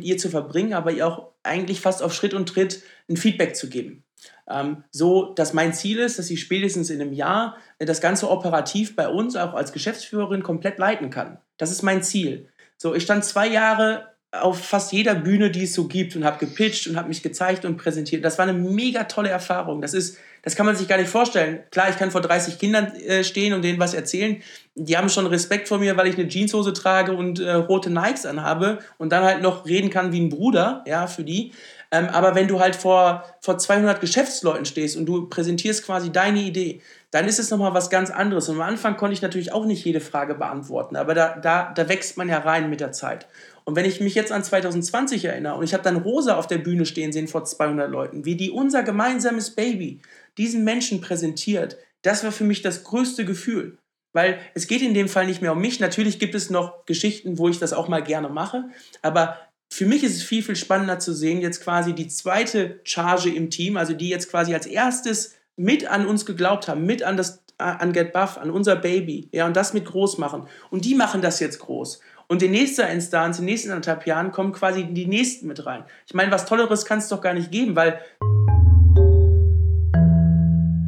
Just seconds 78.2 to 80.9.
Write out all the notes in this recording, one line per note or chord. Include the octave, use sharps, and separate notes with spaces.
G#2
E2
G4
E3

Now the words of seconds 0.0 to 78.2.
ihr zu verbringen, aber ihr auch eigentlich fast auf Schritt und Tritt ein Feedback zu geben. Ähm, so, dass mein Ziel ist, dass sie spätestens in einem Jahr das Ganze operativ bei uns auch als Geschäftsführerin komplett leiten kann. Das ist mein Ziel. So, ich stand zwei Jahre auf fast jeder Bühne, die es so gibt und habe gepitcht und habe mich gezeigt und präsentiert. Das war eine mega tolle Erfahrung. Das ist, das kann man sich gar nicht vorstellen. Klar, ich kann vor 30 Kindern äh, stehen und denen was erzählen. Die haben schon Respekt vor mir, weil ich eine Jeanshose trage und äh, rote Nikes anhabe und dann halt noch reden kann wie ein Bruder, ja, für die. Ähm, aber wenn du halt vor, vor 200 Geschäftsleuten stehst und du präsentierst quasi deine Idee, dann ist es nochmal was ganz anderes. Und am Anfang konnte ich natürlich auch nicht jede Frage beantworten, aber da, da, da wächst man ja rein mit der Zeit. Und wenn ich mich jetzt an 2020 erinnere und ich habe dann Rosa auf der Bühne stehen sehen vor 200 Leuten, wie die unser gemeinsames Baby diesen Menschen präsentiert, Das war für mich das größte Gefühl. Weil es geht in dem Fall nicht mehr um mich. Natürlich gibt es noch Geschichten, wo ich das auch mal gerne mache. Aber für mich ist es viel, viel spannender zu sehen, jetzt quasi die zweite Charge im Team, also die jetzt quasi als erstes mit an uns geglaubt haben, mit an das an Get Buff, an unser Baby, ja, und das mit groß machen. Und die machen das jetzt groß. Und in nächster Instanz, in den nächsten anderthalb Jahren, kommen quasi die nächsten mit rein. Ich meine, was Tolleres kann es doch gar nicht geben, weil